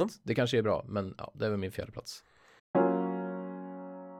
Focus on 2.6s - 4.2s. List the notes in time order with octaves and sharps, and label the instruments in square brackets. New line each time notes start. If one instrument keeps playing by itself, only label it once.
[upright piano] F#3 A#3 C#4 F4